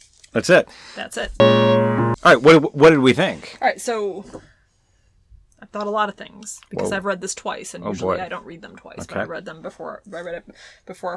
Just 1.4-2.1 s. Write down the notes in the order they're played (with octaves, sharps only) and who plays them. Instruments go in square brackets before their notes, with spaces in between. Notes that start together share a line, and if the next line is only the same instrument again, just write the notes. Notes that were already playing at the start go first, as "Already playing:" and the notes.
Already playing: [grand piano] A#2 G#3 C#4 [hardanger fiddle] C#5
[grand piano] A#2